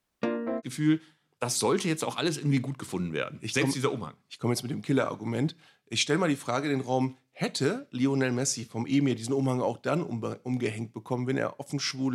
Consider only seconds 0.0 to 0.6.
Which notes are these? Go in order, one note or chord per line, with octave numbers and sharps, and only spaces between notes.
A#3 D4 F4
C4 E4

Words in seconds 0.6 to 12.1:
Gefühl, das sollte jetzt auch alles irgendwie gut gefunden werden. Ich Selbst komm- dieser Umhang. Ich komme jetzt mit dem Killer-Argument. Ich stelle mal die Frage in den Raum, hätte Lionel Messi vom Emir diesen Umhang auch dann umgehängt bekommen, wenn er offen schwul